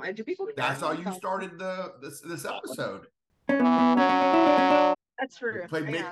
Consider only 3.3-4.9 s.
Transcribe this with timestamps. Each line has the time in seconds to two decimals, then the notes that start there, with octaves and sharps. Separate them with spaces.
3.49 C#4
3.60 E3 B3
3.78 B3
3.96 F#3 C#4
4.09 C#4
4.21 C#4
4.33 E4
4.46 D4
4.58 C#4
4.70 D4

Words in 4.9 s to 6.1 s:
That's true. You played Yeah.